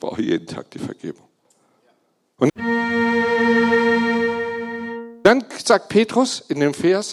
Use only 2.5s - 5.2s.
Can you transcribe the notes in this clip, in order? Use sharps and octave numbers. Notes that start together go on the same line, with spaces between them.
A#3 A#4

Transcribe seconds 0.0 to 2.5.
brauche jeden Tag die Vergebung. Und